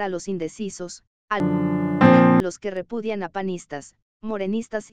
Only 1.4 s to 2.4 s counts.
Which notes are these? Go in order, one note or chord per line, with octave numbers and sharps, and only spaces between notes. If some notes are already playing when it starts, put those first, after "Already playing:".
Already playing: F#2 D3 F3 D4
A#2 F3 C4